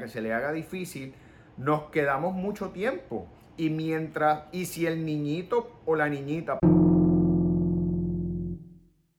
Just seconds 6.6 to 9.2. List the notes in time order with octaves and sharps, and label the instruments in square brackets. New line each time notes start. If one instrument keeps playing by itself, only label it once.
[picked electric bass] F1 D#3 F3